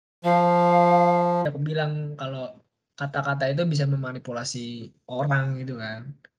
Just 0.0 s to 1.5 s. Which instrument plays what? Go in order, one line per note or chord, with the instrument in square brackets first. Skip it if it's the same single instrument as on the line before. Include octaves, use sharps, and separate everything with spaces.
[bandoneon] F3 [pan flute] F5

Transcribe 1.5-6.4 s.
aku bilang kalau kata-kata itu bisa memanipulasi orang gitu kan.